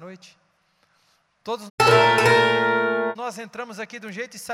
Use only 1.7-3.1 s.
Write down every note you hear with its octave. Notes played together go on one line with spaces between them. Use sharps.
A4
A#2 A3 A#4
A4
A#4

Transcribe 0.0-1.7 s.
noite. Todos